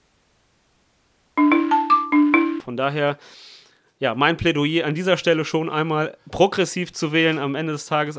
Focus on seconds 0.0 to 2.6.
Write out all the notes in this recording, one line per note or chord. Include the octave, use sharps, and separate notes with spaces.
D4
E4
A5
D6
D4
E4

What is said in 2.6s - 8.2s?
Von daher, ja, mein Plädoyer an dieser Stelle schon einmal progressiv zu wählen, am Ende des Tages